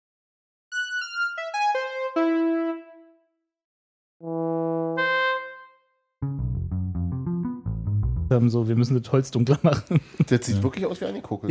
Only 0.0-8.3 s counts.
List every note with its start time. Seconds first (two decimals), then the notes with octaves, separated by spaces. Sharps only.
0.72 F#6
1.01 F6
1.38 E5
1.54 G#5
1.75 C5
2.16 E4
4.23 E3
4.98 C5
6.22 C#3
6.39 B1
6.55 F1
6.72 F#2
6.95 F2
7.12 C3
7.27 F3
7.45 B3
7.66 A1
7.87 G#2
8.03 B1
8.16 E2